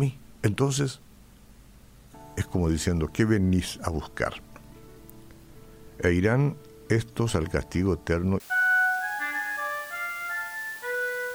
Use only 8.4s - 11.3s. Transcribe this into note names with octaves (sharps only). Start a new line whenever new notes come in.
F#5
G#5
D4
G#5
D5
F5
A5
B4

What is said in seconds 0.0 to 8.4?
mí. Entonces, es como diciendo, ¿qué venís a buscar? E irán estos al castigo eterno